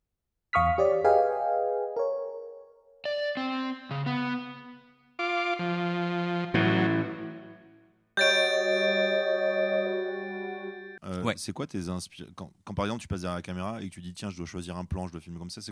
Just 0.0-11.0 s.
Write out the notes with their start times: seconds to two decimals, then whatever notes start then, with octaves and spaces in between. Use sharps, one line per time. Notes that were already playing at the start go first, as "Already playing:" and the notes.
0.53 E2 F5 C#6 D#6 F6 B6
0.78 G4 C#5 D5
1.04 G#4 B4 D#5 F5 G5 G#5
1.96 A#4 C#5
3.05 D5
3.37 C4
3.91 C#3
4.06 B3
5.19 F4 D6
5.59 F3
6.54 A2 E3 F#3
8.17 G3 F#4 C#5 D#5 G6 A6 D7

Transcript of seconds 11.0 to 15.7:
Euh, c'est quoi tes inspirations quand, quand, par exemple tu passes derrière la caméra et que tu dis tiens, je dois choisir un plan, je dois filmer comme ça, c'est